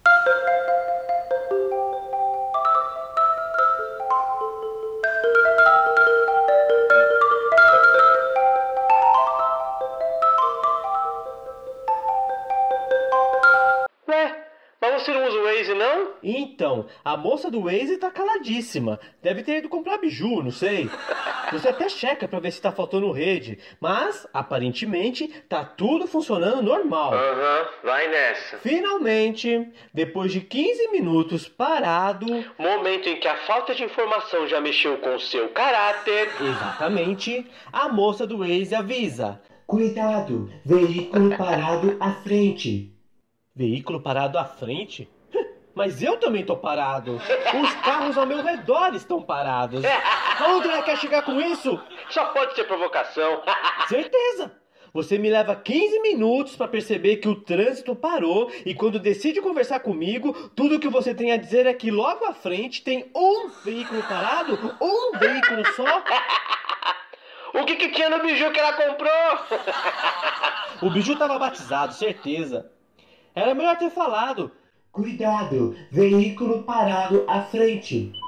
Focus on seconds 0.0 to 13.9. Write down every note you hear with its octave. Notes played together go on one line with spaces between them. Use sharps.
F5 F6
C5
F5
F5
F5
F5
C5
G4
G5
C5
G5
G5
E5 D6
E6
C5 D6
E5
E5 E6
E5 F6
F6
C5 E6
A4
G5
C6
G5
A4
A4
A4
E5 G6
A#4
F6
E5
F6
G5 E6
A#4
F6
A#4
G5
D5
A#4
D5 F6
A#4
D6
A#4
E5
F6
C5 E6
F6
C5 E6
C5
G5
C5
G5
A5
G5
A#5
E5 C6
D6
E5 E6
G5
C5
E5
E5 E6
C6
A#4 D6
E5 D6
G5
E6
A#4
C5
C5
C5
C5 A5
G5
C5
G5
C5
C5
G5 C6
C5
F6
G5